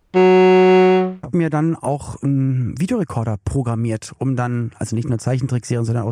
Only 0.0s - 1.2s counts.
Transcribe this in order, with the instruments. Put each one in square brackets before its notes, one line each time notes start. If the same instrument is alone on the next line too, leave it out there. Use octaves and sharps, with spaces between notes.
[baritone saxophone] F#3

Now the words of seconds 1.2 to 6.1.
habe mir dann auch einen Videorekorder programmiert, um dann, also nicht nur Zeichentrickserien, sondern auch